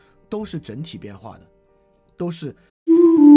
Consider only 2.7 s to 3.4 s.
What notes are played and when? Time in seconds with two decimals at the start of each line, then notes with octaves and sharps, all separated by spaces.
2.88 E4
2.97 F4
3.06 E4
3.18 D4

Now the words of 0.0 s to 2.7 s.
都是整体变化的，都是